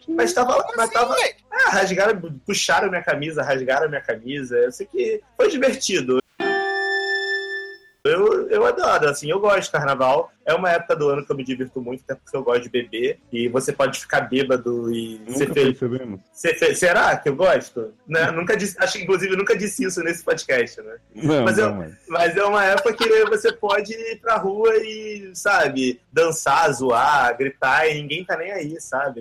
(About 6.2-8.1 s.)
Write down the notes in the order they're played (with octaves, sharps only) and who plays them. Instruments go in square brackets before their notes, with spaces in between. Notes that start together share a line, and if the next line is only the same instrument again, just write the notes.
[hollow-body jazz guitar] F4 G4 [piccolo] A6